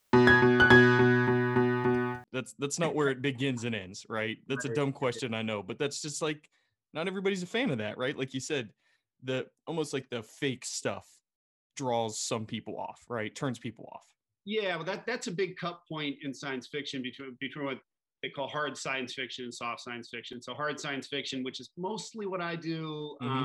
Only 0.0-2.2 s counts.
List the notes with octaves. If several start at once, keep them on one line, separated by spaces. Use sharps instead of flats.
B2
G#6
B2
F#6
B2 G#6
B2
B2
B2
B2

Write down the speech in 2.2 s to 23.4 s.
That's that's not where it begins and ends, right? That's a dumb question, I know, but that's just like not everybody's a fan of that, right? Like you said, the almost like the fake stuff draws some people off, right? Turns people off. Yeah, well, that that's a big cut point in science fiction between between what they call hard science fiction and soft science fiction. So hard science fiction, which is mostly what I do, Mhm.